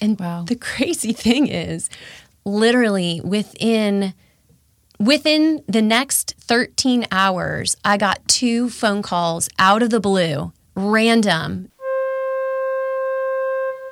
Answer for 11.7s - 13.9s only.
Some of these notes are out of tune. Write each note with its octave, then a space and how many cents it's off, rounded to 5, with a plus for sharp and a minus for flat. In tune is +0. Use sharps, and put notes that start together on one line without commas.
C5 +20